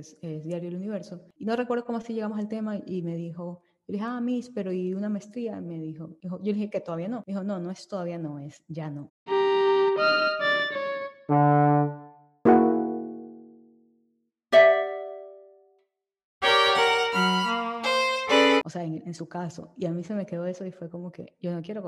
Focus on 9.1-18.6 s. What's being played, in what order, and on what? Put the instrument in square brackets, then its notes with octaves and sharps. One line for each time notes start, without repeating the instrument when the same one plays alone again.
[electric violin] G4 A#5
D#5 F6
D5 A6
C#5
[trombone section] D3
[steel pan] A#3 E4 F#4 G#4 F#5
[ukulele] G4 D5 E5 F#5
[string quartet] G4 A#4 C#5 D5 G5
A#4 F#5
F#3 B5 F6
A#3
C5
C#4 G#4 A4 B4 D5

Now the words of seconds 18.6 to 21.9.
O sea, en, en, su caso. Y a mí se me quedó eso y fue como que yo no quiero que